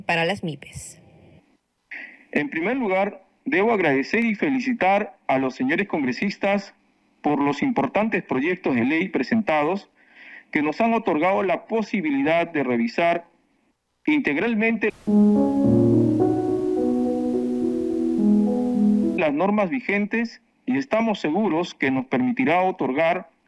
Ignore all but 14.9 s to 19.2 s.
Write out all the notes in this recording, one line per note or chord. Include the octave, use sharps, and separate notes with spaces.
G#3
C#4
A#2
D#4
F#4
D#4
B3
B3
F#4
E4
B3
G#3
B3
G#3
E4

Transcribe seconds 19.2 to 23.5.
las normas vigentes y estamos seguros que nos permitirá otorgar